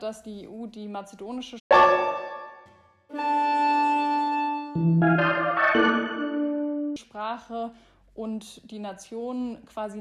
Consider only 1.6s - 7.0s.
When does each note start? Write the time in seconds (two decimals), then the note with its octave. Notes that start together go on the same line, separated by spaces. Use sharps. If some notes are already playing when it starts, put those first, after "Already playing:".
1.71 C#5 A5 D6
3.12 D4 A5
4.75 E3
5.02 E4 F5 G#5
5.18 D5 A5 C6 D#6 F6 G6
5.37 D5 F5
5.57 D#5 E5 F#5 G5 A5 C#6
5.75 A#3 E4 A4 D5 F#6
6.18 D4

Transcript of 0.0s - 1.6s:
dass die EU die mazedonische